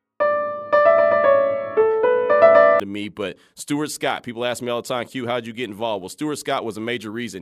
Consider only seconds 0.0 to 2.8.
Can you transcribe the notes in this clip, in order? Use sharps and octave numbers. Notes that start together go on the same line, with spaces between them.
D5
D5
E5
D5
D5
C#5
A4
B4
D5
E5
D5